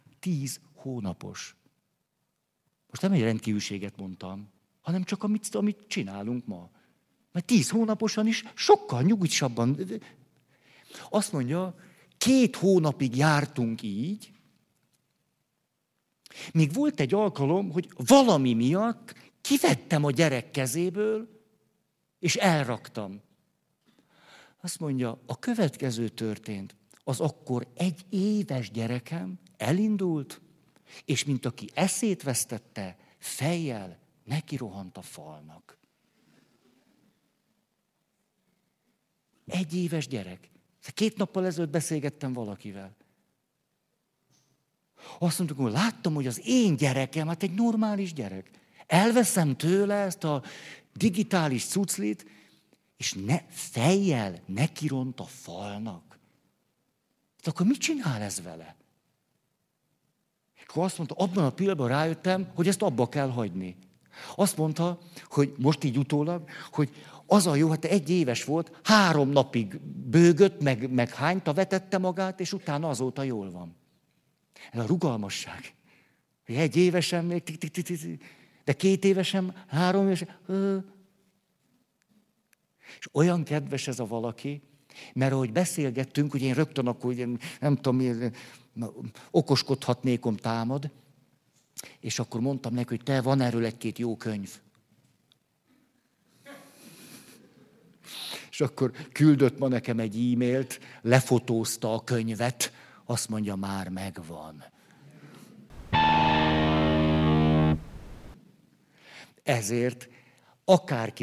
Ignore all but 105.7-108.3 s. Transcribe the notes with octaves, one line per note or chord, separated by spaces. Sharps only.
D#2 A5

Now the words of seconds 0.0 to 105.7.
10 hónapos. Most nem egy rendkívülséget mondtam, hanem csak amit, amit csinálunk ma. Mert 10 hónaposan is sokkal nyugodtabban. Azt mondja, két hónapig jártunk így, míg volt egy alkalom, hogy valami miatt kivettem a gyerek kezéből, és elraktam. Azt mondja, a következő történt. Az akkor egy éves gyerekem elindult, és mint aki eszét vesztette, fejjel neki rohant a falnak. Egy éves gyerek. Két nappal ezelőtt beszélgettem valakivel. Azt mondtuk, hogy láttam, hogy az én gyerekem, hát egy normális gyerek. Elveszem tőle ezt a digitális cuclit, és ne, fejjel nekiront a falnak. Hát akkor mit csinál ez vele? Akkor azt mondta, abban a pillanatban rájöttem, hogy ezt abba kell hagyni. Azt mondta, hogy most így utólag, hogy az a jó, hát egy éves volt, három napig bőgött, meg, meg hányta vetette magát, és utána azóta jól van. Ez a rugalmasság. Egy évesen még, de két évesen, három évesen. És olyan kedves ez a valaki, mert ahogy beszélgettünk, hogy én rögtön akkor, nem tudom, okoskodhatnékom támad, és akkor mondtam neki, hogy te, van erről egy-két jó könyv. És akkor küldött ma nekem egy e-mailt, lefotózta a könyvet, azt mondja, már megvan.